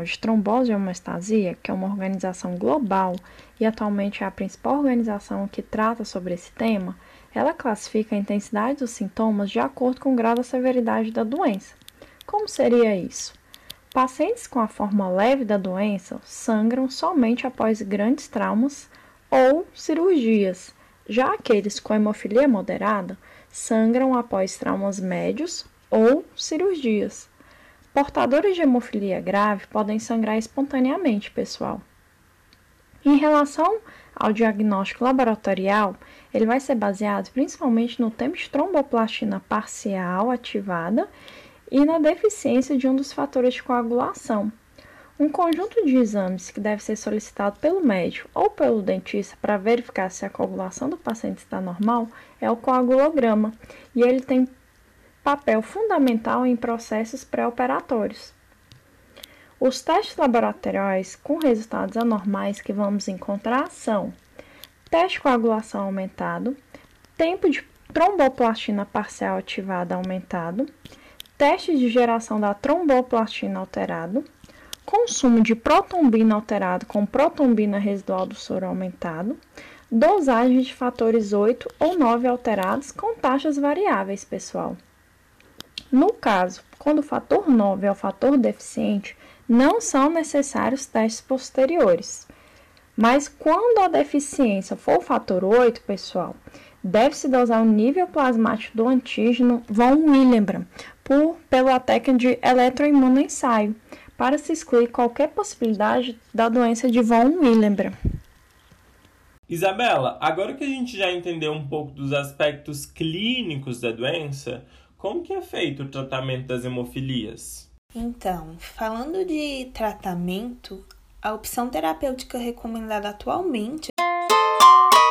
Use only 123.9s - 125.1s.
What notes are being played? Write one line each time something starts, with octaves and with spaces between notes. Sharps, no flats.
F4
A4 C5 D#5
F#4 C6 D6
A#4 D#5 B5 C#6